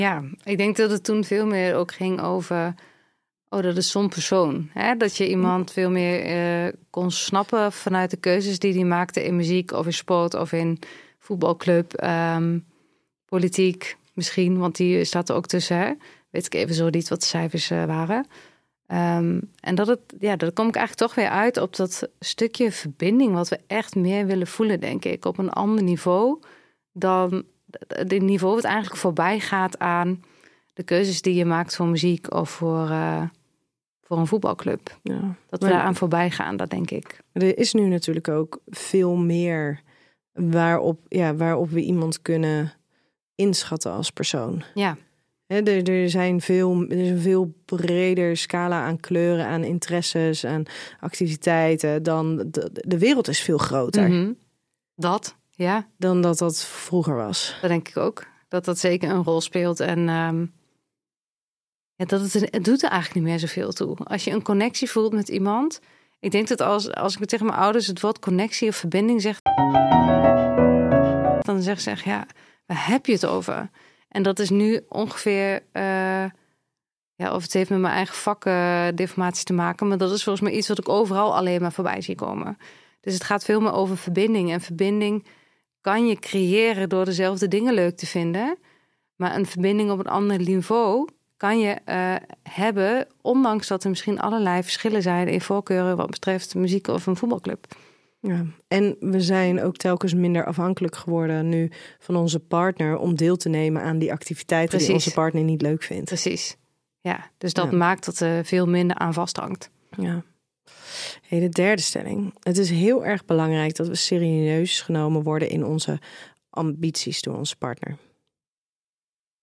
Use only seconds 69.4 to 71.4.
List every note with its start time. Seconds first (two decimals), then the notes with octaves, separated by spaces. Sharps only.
69.46 G5
69.57 C#3 F#5 A#5
69.74 E5 G5
69.91 E2 F#5 A#5
70.08 C#5 E5
70.24 B2 C#5 E5
70.58 E2 B4 D5
70.91 C#3 C#5 E5
71.24 D5 F#5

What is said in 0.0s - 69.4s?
Ja, ik denk dat het toen veel meer ook ging over. Oh, dat is zo'n persoon. Hè? Dat je iemand veel meer eh, kon snappen vanuit de keuzes die hij maakte in muziek of in sport of in voetbalclub, ehm, politiek misschien, want die staat er ook tussen. Hè? Weet ik even zo niet wat de cijfers eh, waren. Ehm, en dat het, ja, daar kom ik eigenlijk toch weer uit op dat stukje verbinding, wat we echt meer willen voelen, denk ik, op een ander niveau dan het niveau wat eigenlijk voorbij gaat aan de keuzes die je maakt voor muziek of voor, eh, voor een voetbalclub. Ja. Dat we Maar- daar aan voorbij gaan, dat denk ik. Er is nu natuurlijk ook veel meer waarop, ja, waarop we iemand kunnen inschatten als persoon. Ja, Hè, er, er, zijn veel, er is een veel breder scala aan kleuren, aan interesses, aan activiteiten. Dan de, de wereld is veel groter Mhm. dat, ja, dan dat dat vroeger was. dat denk ik ook. Dat dat zeker een rol speelt. En ehm, ja, dat het, het doet er eigenlijk niet meer zoveel toe. Als je een connectie voelt met iemand. Ik denk dat als, als ik tegen mijn ouders het woord connectie of verbinding zeg,